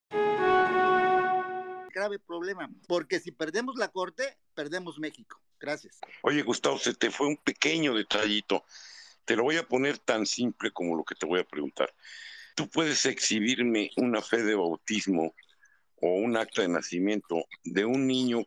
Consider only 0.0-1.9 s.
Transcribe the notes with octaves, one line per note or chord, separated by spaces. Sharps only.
G#4
F#4
F#4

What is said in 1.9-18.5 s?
grave problema, porque si perdemos la corte, perdemos México. Gracias. Oye, Gustavo, se te fue un pequeño detallito. Te lo voy a poner tan simple como lo que te voy a preguntar. ¿Tú puedes exhibirme una fe de bautismo o un acta de nacimiento de un niño